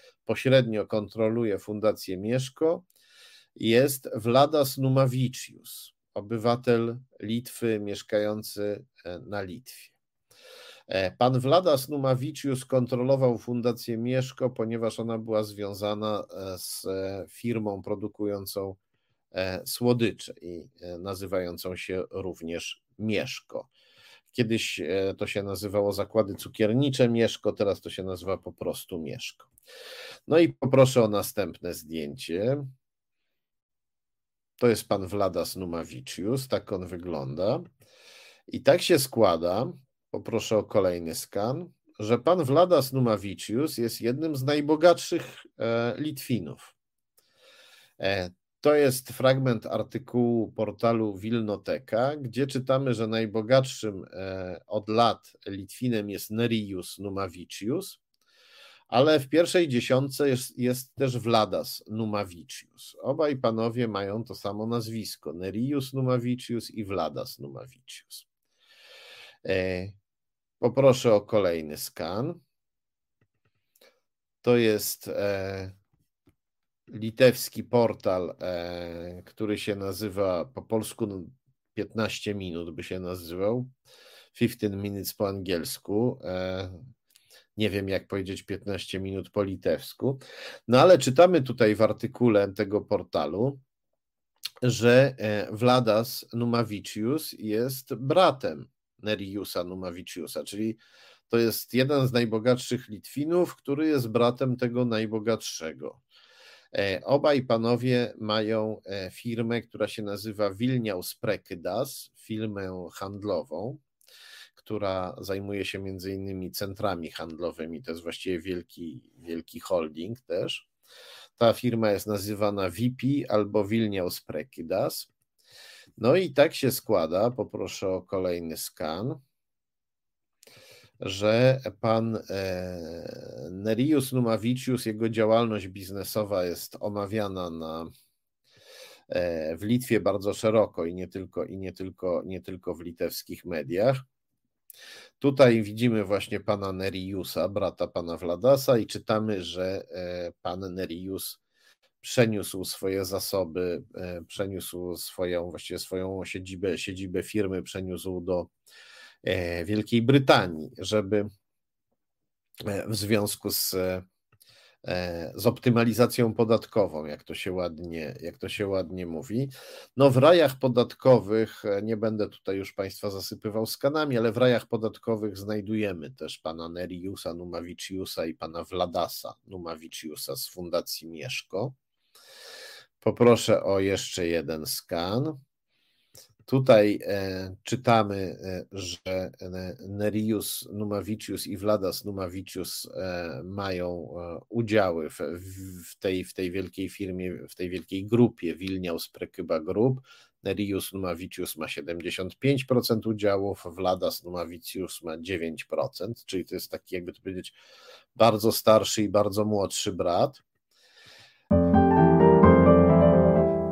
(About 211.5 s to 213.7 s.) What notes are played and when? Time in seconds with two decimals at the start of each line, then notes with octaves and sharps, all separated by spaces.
211.51 F2 D5
211.73 F2 G4 G5
211.91 A5
211.97 E3 G4 G5
212.20 G3 A#4 A#5
212.43 F2 C5 C6
212.66 F2 D5 D6
212.89 E3 E4 E5
213.01 D5
213.12 G3 C5
213.24 D5
213.35 G3 E4 E5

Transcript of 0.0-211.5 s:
pośrednio kontroluje Fundację Mieszko, jest Vladas Numavicius, obywatel Litwy mieszkający e, na Litwie. E, pan Vladas Numavicius kontrolował Fundację Mieszko, ponieważ ona była związana e, z e, firmą produkującą słodycze i nazywającą się również Mieszko. Kiedyś to się nazywało Zakłady Cukiernicze Mieszko, teraz to się nazywa po prostu Mieszko. No i poproszę o następne zdjęcie. To jest pan Vladas Numavicius, tak on wygląda. I tak się składa, poproszę o kolejny skan, że pan Vladas Numavicius jest jednym z najbogatszych e, Litwinów. E, to jest fragment artykułu portalu Wilnoteka, gdzie czytamy, że najbogatszym e, od lat Litwinem jest Nerijus Numavicius, ale w pierwszej dziesiątce jest, jest też Vladas Numavicius. Obaj panowie mają to samo nazwisko: Nerijus Numavicius i Vladas Numavicius. Poproszę o kolejny skan. To jest e, litewski portal, e, który się nazywa po polsku 15 no, minut by się nazywał. 15 minutes po angielsku. E, nie wiem, jak powiedzieć 15 minut po litewsku. No ale czytamy tutaj w artykule tego portalu, że e, Vladas Numavicius jest bratem Neriusa Numaviciusa, czyli to jest jeden z najbogatszych Litwinów, który jest bratem tego najbogatszego. E, obaj panowie mają e, firmę, która się nazywa Wilniaus Prekydas, firmę handlową, która zajmuje się między innymi centrami handlowymi. To jest właściwie wielki, wielki holding też. Ta firma jest nazywana VP albo Wilniaus Prekydas. No i tak się składa, poproszę o kolejny skan że pan e, Nerius Numavicius, jego działalność biznesowa jest omawiana na, e, w Litwie bardzo szeroko i nie tylko, i nie tylko, nie tylko w litewskich mediach. Tutaj widzimy właśnie pana Neriusa, brata pana Vladasa, i czytamy, że e, pan Nerius przeniósł swoje zasoby, przeniósł swoją, właściwie swoją siedzibę, siedzibę firmy, przeniósł do E, Wielkiej Brytanii, żeby e, w związku z, e, z optymalizacją podatkową, jak to, się ładnie, jak to się ładnie mówi. No w rajach podatkowych, nie będę tutaj już Państwa zasypywał skanami, ale w rajach podatkowych znajdujemy też pana Neriusa Numaviciusa i pana Vladasa Numaviciusa z Fundacji Mieszko. Poproszę o jeszcze jeden skan. Tutaj e, czytamy, e, że e, Nerius Numavicius i Vladas Numavicius e, mają e, udziały w, w, tej, w tej wielkiej firmie, w tej wielkiej grupie Wilniaus Prekyba Group. Nerius Numavicius ma 75% udziałów, Vladas Numavicius ma 9%, czyli to jest taki, jakby to powiedzieć, bardzo starszy i bardzo młodszy brat.